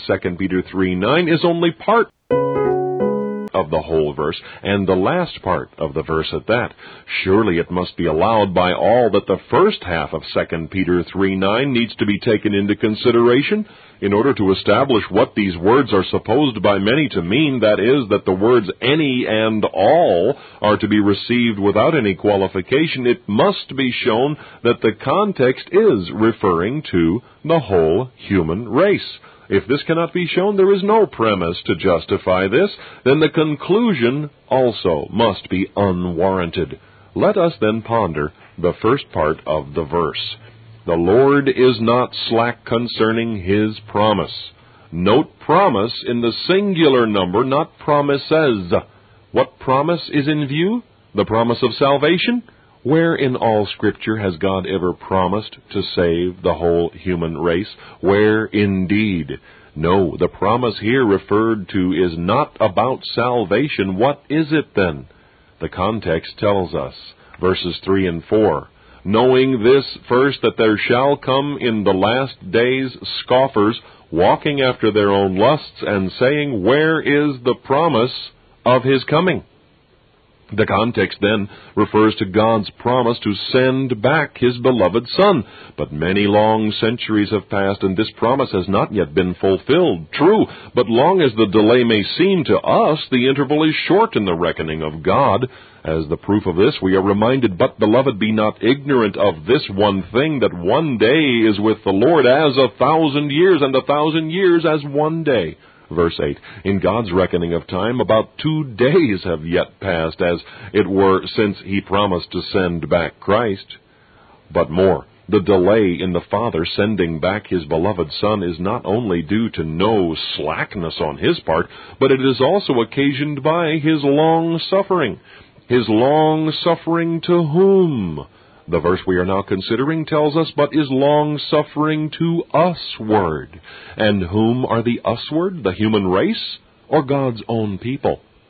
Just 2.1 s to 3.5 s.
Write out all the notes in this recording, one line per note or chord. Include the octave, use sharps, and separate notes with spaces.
C#3 B4
G#4
C#4 F#4
G#3 B4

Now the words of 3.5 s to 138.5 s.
of the whole verse, and the last part of the verse at that. Surely it must be allowed by all that the first half of 2 Peter 3 9 needs to be taken into consideration in order to establish what these words are supposed by many to mean, that is, that the words any and all are to be received without any qualification, it must be shown that the context is referring to the whole human race. If this cannot be shown, there is no premise to justify this, then the conclusion also must be unwarranted. Let us then ponder the first part of the verse. The Lord is not slack concerning his promise. Note promise in the singular number, not promises. What promise is in view? The promise of salvation? Where in all Scripture has God ever promised to save the whole human race? Where indeed? No, the promise here referred to is not about salvation. What is it then? The context tells us. Verses 3 and 4 knowing this first that there shall come in the last days scoffers, walking after their own lusts, and saying, Where is the promise of his coming? The context then refers to God's promise to send back His beloved Son. But many long centuries have passed and this promise has not yet been fulfilled. True, but long as the delay may seem to us, the interval is short in the reckoning of God. As the proof of this, we are reminded, But, beloved, be not ignorant of this one thing, that one day is with the Lord as a thousand years, and a thousand years as one day. Verse 8 In God's reckoning of time, about two days have yet passed, as it were, since He promised to send back Christ. But more, the delay in the Father sending back His beloved Son is not only due to no slackness on His part, but it is also occasioned by His long suffering. His long suffering to whom? The verse we are now considering tells us, but is long suffering to usward. And whom are the usward, the human race, or God's own people?